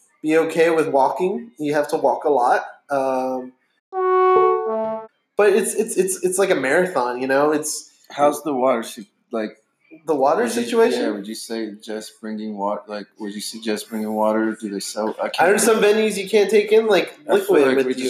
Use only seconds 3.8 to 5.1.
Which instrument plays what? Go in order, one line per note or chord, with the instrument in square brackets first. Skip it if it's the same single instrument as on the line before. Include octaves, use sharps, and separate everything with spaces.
[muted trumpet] F#4
[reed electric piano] A4
[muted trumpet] A3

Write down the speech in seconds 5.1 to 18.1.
but it's it's it's it's like a marathon. You know, it's how's the water? Like the water would you- situation. yeah, would you say just bringing water? Like would you suggest bringing water? Do they sell? I I some venues you can't take in like I liquid like with we you.